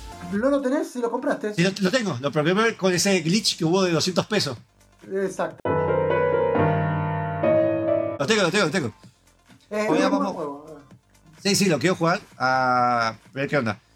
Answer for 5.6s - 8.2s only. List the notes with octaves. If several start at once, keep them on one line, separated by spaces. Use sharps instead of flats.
F#2 D#3 A4 B4
A#4 C5
B4 C#5
A#4 C5
G2 D#3
A2 E3 C#5 D#5
D#5
D5 E5